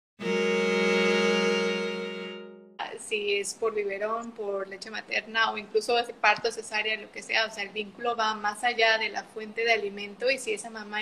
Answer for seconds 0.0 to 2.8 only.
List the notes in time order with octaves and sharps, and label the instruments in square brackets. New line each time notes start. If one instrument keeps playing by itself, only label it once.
[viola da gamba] F#3 G#3 A#4